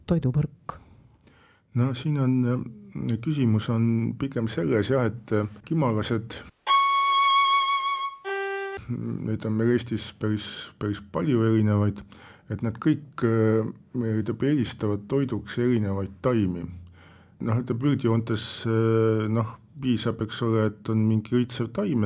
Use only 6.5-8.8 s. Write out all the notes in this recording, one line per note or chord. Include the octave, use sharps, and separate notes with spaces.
C#6
G4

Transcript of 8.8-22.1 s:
neid on meil Eestis päris, päris palju erinevaid, et nad kõik ütleb, eelistavad toiduks erinevaid taimi. noh, ütleb üldjoontes noh, piisab, eks ole, et on mingi õitsev taim,